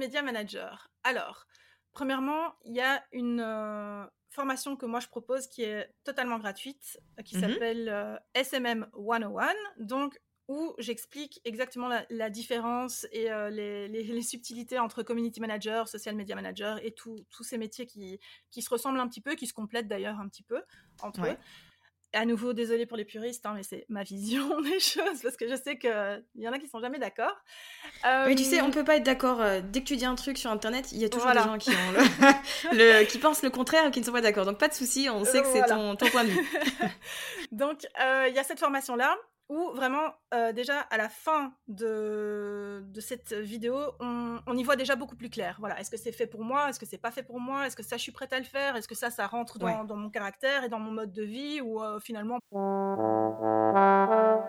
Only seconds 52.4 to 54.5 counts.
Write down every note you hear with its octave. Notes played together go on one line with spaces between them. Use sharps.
G3
A2
A2
G3
A3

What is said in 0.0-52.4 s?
media manager. Alors, premièrement, il y a une, euh, formation que moi je propose qui est totalement gratuite, euh, qui mhm. s'appelle euh, SMM 101, donc où j'explique exactement la, différence et euh, les, subtilités entre community manager, social media manager et tous ces métiers qui, qui, se ressemblent un petit peu, qui se complètent d'ailleurs un petit peu entre eux à nouveau, désolé pour les puristes, hein, mais c'est ma vision des choses, parce que je sais qu'il y en a qui sont jamais d'accord. Oui, tu sais, on euh, peut pas être d'accord. Euh, dès que tu dis un truc sur Internet, il y a toujours des gens qui, ont le... qui pensent le contraire et qui ne sont pas d'accord. Donc pas de souci, on sait que c'est ton, ton, point de vue. Donc, euh, il y a cette formation-là où vraiment, euh, déjà à la fin de, de cette vidéo, on, on, y voit déjà beaucoup plus clair. Voilà, est-ce que c'est fait pour moi? Est-ce que c'est pas fait pour moi? Est-ce que ça, je suis prête à le faire? Est-ce que ça, ça rentre dans, dans, mon caractère et dans mon mode de vie? Ou euh, finalement,